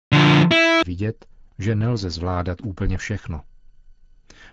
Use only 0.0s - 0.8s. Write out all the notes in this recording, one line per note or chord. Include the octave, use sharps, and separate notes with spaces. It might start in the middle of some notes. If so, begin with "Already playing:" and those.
D3 F3
E4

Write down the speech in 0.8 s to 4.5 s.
vidět, že nelze zvládat úplně všechno.